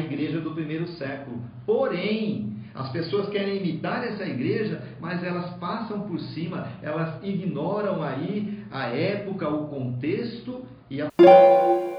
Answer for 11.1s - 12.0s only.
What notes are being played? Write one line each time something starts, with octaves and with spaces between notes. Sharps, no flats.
F4 B4 C#5 G5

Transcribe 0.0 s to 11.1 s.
igreja do primeiro século. Porém, as pessoas querem imitar essa igreja, mas elas passam por cima, elas ignoram aí a época, o contexto e a